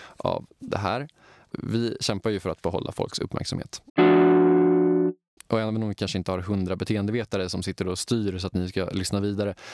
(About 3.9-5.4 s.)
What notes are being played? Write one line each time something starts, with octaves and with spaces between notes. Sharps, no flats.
F3 D4 F#4